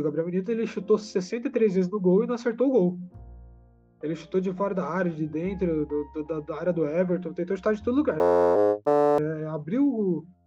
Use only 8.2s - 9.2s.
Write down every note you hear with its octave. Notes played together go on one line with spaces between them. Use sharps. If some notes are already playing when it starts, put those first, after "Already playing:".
Already playing: F2
G#2
D3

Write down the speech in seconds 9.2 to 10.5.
É, abriu,